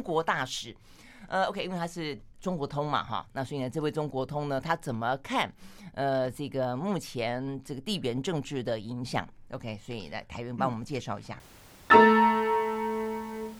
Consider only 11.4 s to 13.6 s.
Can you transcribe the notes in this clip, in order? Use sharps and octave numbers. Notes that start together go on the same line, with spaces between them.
A3 A#5 E6 A6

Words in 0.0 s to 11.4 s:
国大使，呃，OK，因为他是中国通嘛，哈，那所以呢，这位中国通呢，他怎么看 呃这个目前这个地缘政治的影响？OK，所以来台源帮我们介绍一下。